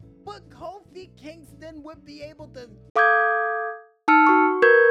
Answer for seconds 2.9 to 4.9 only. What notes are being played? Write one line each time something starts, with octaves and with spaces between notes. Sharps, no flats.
A4 F5 D6 D#6 G6 G#6
D#4 A5 E6 F6 C#7
F#4 C#6
A#4 B4 C#6 G6 G#6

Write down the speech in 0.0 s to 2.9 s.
But Kofi Kingston would be able to